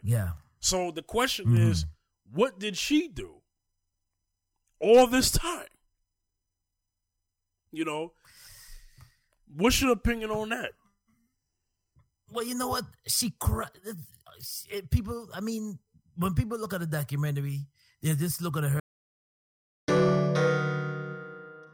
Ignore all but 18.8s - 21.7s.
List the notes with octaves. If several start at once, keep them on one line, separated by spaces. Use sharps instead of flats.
D3 E3 F#3 D4
D#3 B3